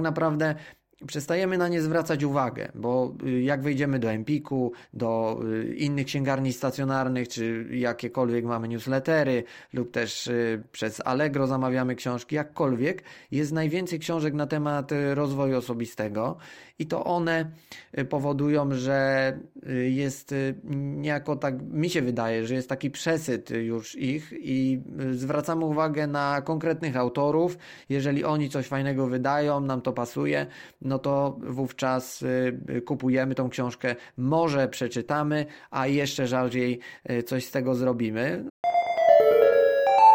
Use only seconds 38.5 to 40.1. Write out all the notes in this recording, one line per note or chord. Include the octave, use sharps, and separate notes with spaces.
F5
F5
F5
E5
D5
A4
A#4
C#5
C#5
G5
A5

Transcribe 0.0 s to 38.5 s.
naprawdę przestajemy na nie zwracać uwagę, bo y, jak wejdziemy do Empiku, do y, innych księgarni stacjonarnych, czy jakiekolwiek mamy newslettery, lub też y, przez Allegro zamawiamy książki, jakkolwiek, jest najwięcej książek na temat rozwoju osobistego i to one powodują, że jest niejako tak, mi się wydaje, że jest taki przesyt już ich i zwracamy uwagę na konkretnych autorów, jeżeli oni coś fajnego wydają, nam to pasuje, no to wówczas y, kupujemy tą książkę, może przeczytamy, a jeszcze rzadziej y, coś z tego zrobimy,